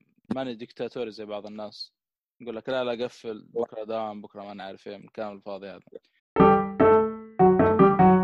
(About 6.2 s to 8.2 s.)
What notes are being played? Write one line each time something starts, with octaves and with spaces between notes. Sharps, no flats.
A4
G3 G4
A3 A4
F#3 F#4
A3 A4
G3 G4
F#3 F#4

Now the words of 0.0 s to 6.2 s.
ماني ديكتاتوري زي بعض الناس. يقول لك لا لا قفل بكرة دام بكرة ما نعرف إيه من الكلام الفاضي هذا.